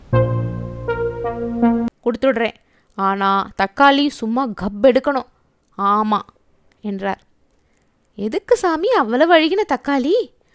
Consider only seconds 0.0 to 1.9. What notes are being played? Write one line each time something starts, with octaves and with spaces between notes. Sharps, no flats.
A#1 A#2 C5
A#4
A#3
A#3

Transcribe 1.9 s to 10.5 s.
கொடுத்துடுறேன். ஆனால் தக்காளி சும்மா கப் எடுக்கணும். ஆமாம் என்றார். எதுக்கு சாமி அவ்வளவு அழுகின தக்காளி?